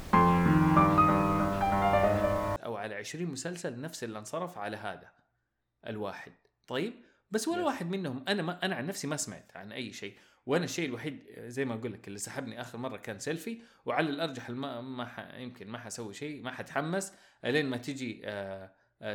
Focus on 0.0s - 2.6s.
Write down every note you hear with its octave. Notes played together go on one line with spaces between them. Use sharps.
F2 C6
D#3
G2 D6
D#6
G2
G2
G5
G2
F5
D5
G#2 D#5
D5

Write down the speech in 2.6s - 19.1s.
أو على 20 مسلسل نفس اللي انصرف على هذا الواحد. طيب؟ بس ولا. واحد منهم أنا ما أنا عن نفسي ما سمعت عن أي شيء. وأنا الشيء الوحيد زي ما أقول لك اللي سحبني آخر مرة كان سيلفي وعلى الأرجح ما ما ح... يمكن ما حسوي شيء ما حتحمس إلين ما تجي آه آه